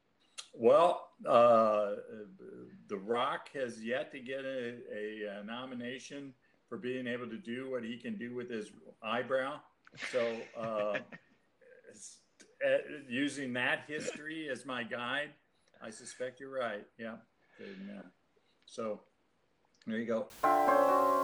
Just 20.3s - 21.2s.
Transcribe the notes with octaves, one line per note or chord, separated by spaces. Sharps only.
D3 F4 E5 G5
C#4 C5
F#4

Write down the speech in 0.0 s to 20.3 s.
Well, uh, The Rock has yet to get a, a, nomination for being able to do what he can do with his eyebrow. So, uh, using that history as my guide, I suspect you're right. Yeah. And, uh, so there you go.